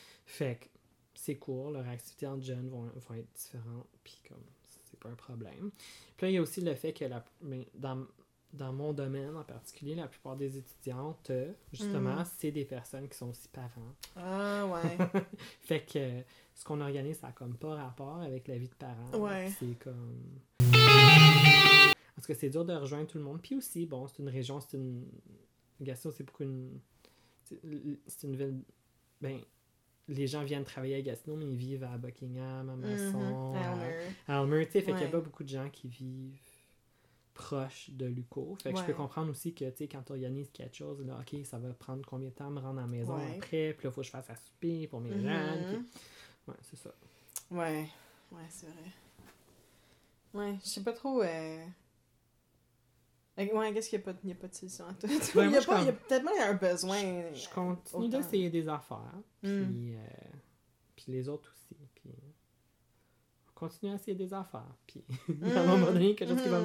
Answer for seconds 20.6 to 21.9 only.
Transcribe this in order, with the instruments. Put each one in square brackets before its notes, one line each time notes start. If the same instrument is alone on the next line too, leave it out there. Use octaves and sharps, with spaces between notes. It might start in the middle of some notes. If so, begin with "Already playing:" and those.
Already playing: [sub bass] B2
[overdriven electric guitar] A4
[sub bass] C3 [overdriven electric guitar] G#4
[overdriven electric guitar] G#4
[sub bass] D#3 [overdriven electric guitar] G4
[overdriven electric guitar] G#4
[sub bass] D3
[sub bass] D3 [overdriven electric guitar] G4
[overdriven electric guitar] G4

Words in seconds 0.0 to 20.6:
Fait que c'est court, leurs activités entre jeunes vont, vont être différentes, puis comme c'est pas un problème. Puis là, il y a aussi le fait que la, mais dans, dans mon domaine en particulier, la plupart des étudiantes, justement, Mhm. c'est des personnes qui sont aussi parents. Ah, ouais. Fait que ce qu'on organise, ça n'a comme pas rapport avec la vie de parents. Ouais. C'est comme.